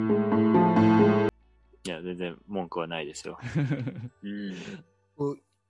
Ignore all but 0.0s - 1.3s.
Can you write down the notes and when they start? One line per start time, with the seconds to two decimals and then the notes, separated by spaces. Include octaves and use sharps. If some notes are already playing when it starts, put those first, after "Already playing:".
Already playing: A2
0.09 G#3
0.32 A2
0.54 F3
0.76 A2
0.99 G#3